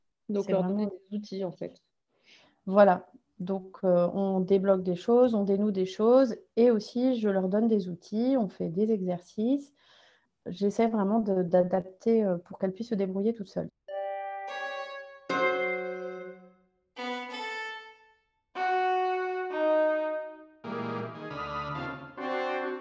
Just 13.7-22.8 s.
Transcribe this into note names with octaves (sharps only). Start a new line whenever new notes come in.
G4 D5
C#5
F#3 C5
B3
A4
F#4
D#4
A#2 E3 G3 G#3 A#3
D#3 G#4
D2 D3 B5 D#6 F6
D#2 C#3 C4 F4 F5 A5
C4 D4 F#4 C5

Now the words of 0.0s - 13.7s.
Donc, leur donner des outils, en fait. Voilà. Donc, on débloque des choses, on dénoue des choses et aussi, je leur donne des outils, on fait des exercices j'essaie vraiment d'adapter euh, pour qu'elle puisse se débrouiller toute seule.